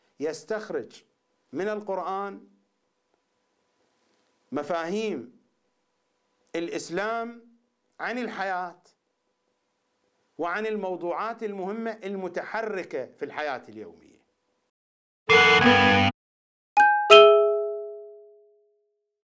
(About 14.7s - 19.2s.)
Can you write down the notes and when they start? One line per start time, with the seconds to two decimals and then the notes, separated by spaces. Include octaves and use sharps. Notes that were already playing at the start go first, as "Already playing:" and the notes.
15.30 F#2 E3 A4 A#4 F#5 C7
15.61 C#2 G2 B3 G#6
16.77 G#5 G6
17.10 G#4 E5 E6 D#7 F7 G7